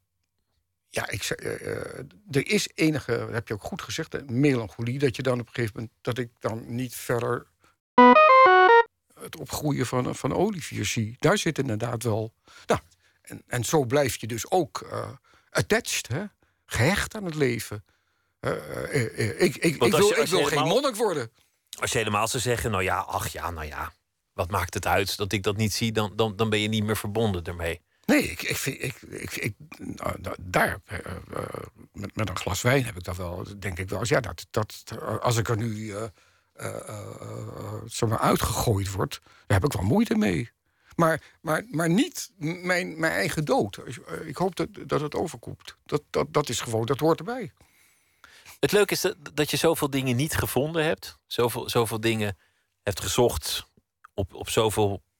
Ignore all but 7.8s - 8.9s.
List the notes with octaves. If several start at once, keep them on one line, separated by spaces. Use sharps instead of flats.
B3
D#5
C5
F#4
A#4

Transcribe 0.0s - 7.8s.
Ja, ik, er is enige, dat heb je ook goed gezegd, melancholie. Dat je dan op een gegeven moment, dat ik dan niet verder